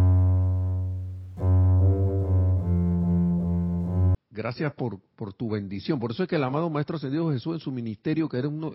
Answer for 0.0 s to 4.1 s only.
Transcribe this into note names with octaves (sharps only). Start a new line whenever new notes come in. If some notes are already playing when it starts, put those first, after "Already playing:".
Already playing: F#2
F#2
G2
F#2
F2
F2
F2
F#2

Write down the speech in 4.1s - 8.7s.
gracias por, por tu bendición. Por eso es que el amado Maestro Ascendido Jesús en su ministerio, que era uno,